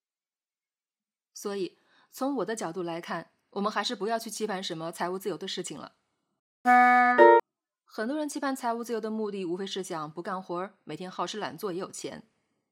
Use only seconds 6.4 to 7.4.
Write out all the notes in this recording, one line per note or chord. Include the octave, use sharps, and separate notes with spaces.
B3 F#5
F4 A4 A#4 D5 A#6